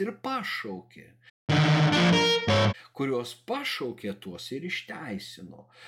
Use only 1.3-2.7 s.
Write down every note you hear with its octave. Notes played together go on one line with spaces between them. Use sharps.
D3 D#3
F3 D4
A#4
G#2 C#5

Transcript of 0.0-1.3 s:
ir pašaukė,